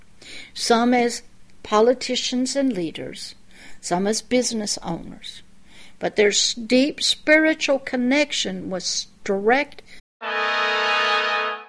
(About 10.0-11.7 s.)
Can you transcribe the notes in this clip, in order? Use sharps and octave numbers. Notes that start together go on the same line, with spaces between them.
A3 B3 A4 A#4 D#5 G#5